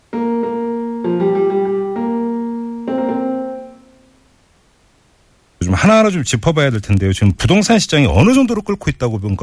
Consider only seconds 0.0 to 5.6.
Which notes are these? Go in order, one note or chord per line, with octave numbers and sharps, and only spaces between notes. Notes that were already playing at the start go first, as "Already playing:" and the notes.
A#3
A#3
F3
G3
G3
G3
G3
A#3
C4
A#3
C4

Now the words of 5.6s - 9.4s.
좀 하나하나 좀 짚어봐야 될 텐데요. 지금 부동산 시장이 어느 정도로 끓고 있다고